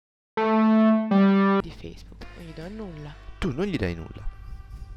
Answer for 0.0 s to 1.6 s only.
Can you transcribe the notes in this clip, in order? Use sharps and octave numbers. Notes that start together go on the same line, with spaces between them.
A3
G3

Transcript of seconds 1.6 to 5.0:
di Facebook? Non gli do nulla. Tu non gli dai nulla.